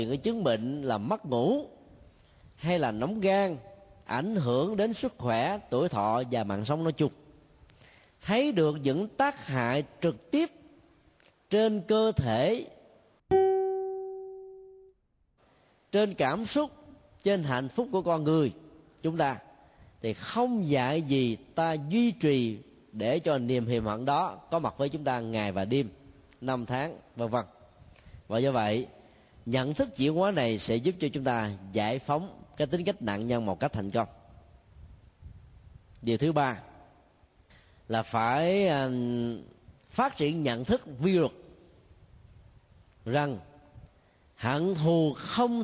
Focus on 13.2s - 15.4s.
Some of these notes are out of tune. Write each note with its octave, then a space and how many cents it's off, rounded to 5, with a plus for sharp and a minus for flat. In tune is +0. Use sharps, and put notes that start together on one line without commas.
G4 -45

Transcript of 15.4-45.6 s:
trên cảm xúc trên hạnh phúc của con người chúng ta, thì không dạy gì ta duy trì để cho niềm hiềm hận đó có mặt với chúng ta ngày và đêm, năm tháng, vân vân. Và do vậy, nhận thức chuyển hóa này sẽ giúp cho chúng ta giải phóng cái tính cách nạn nhân một cách thành công. Điều thứ ba là phải à, phát triển nhận thức vi luật rằng hận thù không